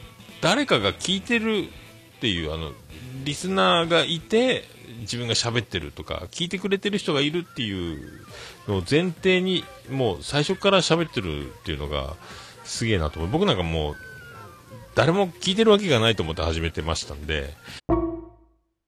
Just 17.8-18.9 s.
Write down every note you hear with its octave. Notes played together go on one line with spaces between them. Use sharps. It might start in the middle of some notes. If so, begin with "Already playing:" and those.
A1 E4 F4 A#5 C#6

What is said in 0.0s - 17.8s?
誰かが聞いてるっていう、あの、リスナーがいて、自分が喋ってるとか、聞いてくれてる人がいるっていうのを前提に、もう最初から喋ってるっていうのが、すげえなと思う。僕なんかもう、誰も聞いてるわけがないと思って始めてましたんで、